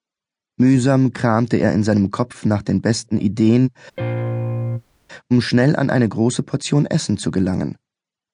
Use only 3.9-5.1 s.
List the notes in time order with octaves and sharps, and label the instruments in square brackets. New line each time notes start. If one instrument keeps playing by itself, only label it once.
[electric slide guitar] A#2 F4 C5